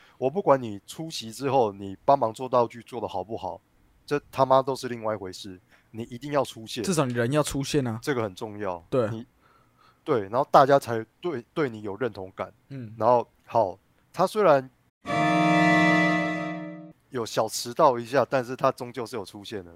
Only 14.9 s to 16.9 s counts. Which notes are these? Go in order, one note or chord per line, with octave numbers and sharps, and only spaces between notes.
D#3 F3 D5 E5 F5 D#6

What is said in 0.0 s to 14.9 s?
我不管你出席之后，你帮忙做道具做的好不好，这他妈都是另外一回事。你一定要出现，至少你人要出现啊。这个很重要。对你对，然后大家才对对你有认同感。嗯，然后好，他虽然